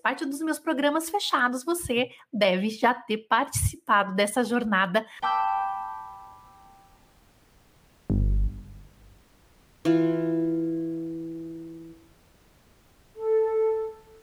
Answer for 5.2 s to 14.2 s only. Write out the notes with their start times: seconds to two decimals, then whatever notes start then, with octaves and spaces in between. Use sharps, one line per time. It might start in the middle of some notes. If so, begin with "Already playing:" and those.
5.22 G5 A5 B5 D6 E6 G6
8.10 G1
9.85 E3 F4
13.15 A4